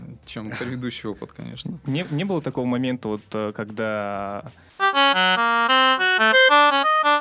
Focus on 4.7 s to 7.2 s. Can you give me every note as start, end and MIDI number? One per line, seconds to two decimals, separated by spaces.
4.81 4.89 67
4.94 5.10 61
5.14 5.36 54
5.37 5.65 58
5.69 5.94 60
5.99 6.17 66
6.19 6.32 57
6.33 6.47 72
6.50 6.71 62
6.71 6.83 61
6.84 7.02 75
7.04 7.16 62